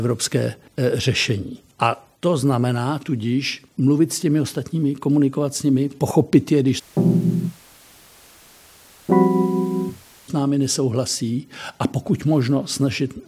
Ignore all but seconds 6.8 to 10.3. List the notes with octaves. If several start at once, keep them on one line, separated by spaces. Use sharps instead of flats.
B2 E3 F3 G3
F3 G3 C4 F#4 B5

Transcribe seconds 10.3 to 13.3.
s námi nesouhlasí a pokud možno snažit,